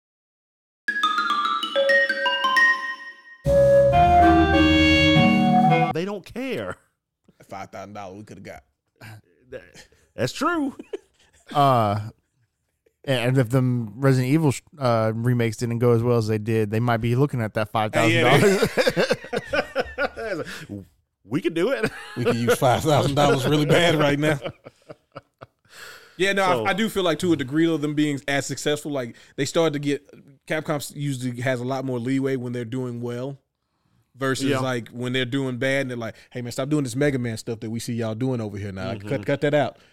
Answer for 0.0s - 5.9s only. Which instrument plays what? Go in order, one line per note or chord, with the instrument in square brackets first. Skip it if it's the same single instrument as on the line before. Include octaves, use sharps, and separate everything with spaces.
[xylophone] G#6
D#6
F6
D6
E6
F#7
C#5
A#6
G6
B5
C6
A#6
[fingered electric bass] C2 [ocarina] C#5
[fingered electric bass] F1 D#2 [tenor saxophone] F4 [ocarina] F5
[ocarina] E4 [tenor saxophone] G4
[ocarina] D#4 [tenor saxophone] C#5
[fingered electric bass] D#3 G3 A#3 [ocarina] F#5
[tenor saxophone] E3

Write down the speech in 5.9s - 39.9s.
They don't care. Five thousand dollars we could have got. That's true. uh and if the Resident Evil uh, remakes didn't go as well as they did, they might be looking at that five thousand dollars. we could do it. We could use five thousand dollars really bad right now. Yeah, no, So- I, I do feel like to a degree of them being as successful, like they started to get Capcom usually has a lot more leeway when they're doing well, versus Yeah. like when they're doing bad and they're like, "Hey man, stop doing this Mega Man stuff that we see y'all doing over here now. Mm-hmm. Cut cut that out."